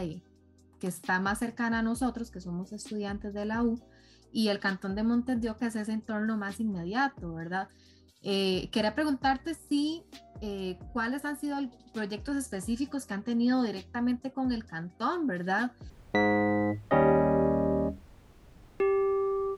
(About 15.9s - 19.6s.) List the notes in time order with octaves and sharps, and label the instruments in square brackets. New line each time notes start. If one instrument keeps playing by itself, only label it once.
[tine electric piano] G#2 B6
D#2 G3 C#4 D#5
[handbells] G4